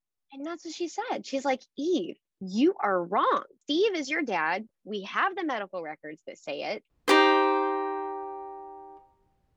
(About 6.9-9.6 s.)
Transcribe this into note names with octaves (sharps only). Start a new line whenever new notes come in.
D#4 G4 C5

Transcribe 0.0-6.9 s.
And that's what she said. She's like, Eve, you are wrong. Steve is your dad. We have the medical records that say it.